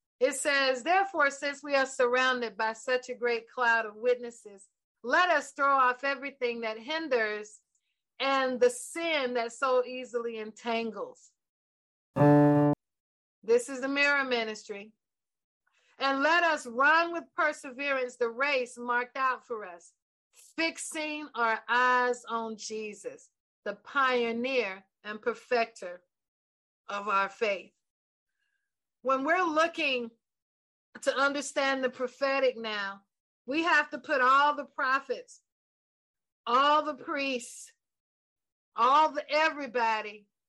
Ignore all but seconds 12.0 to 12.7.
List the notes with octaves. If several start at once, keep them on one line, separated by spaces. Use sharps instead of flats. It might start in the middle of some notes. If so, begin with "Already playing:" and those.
D3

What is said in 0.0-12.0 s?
It says, Therefore, since we are surrounded by such a great cloud of witnesses, let us throw off everything that hinders and the sin that so easily entangles.